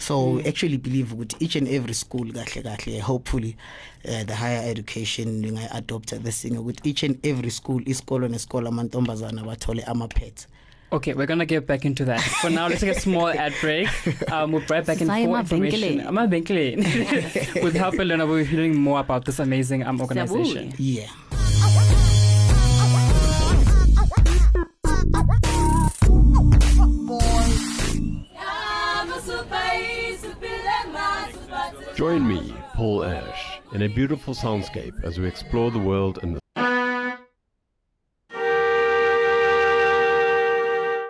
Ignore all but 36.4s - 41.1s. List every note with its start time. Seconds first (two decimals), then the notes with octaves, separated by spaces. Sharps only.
36.56 B3
38.34 G4 A#4